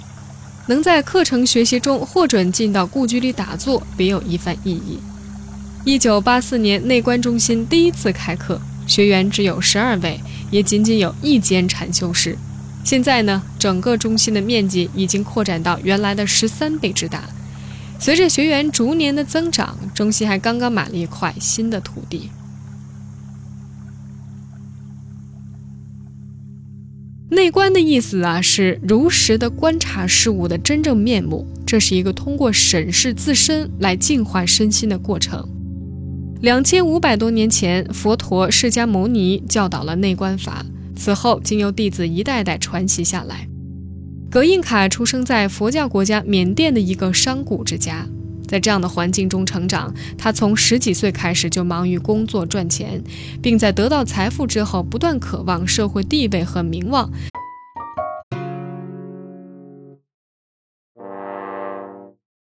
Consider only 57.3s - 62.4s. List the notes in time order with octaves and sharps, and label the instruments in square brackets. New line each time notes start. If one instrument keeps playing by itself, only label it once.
[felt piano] B5
A#5 D6
D#5 F5 F#5 C#6
[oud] C#3 F#3 F4
[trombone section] G2 A#2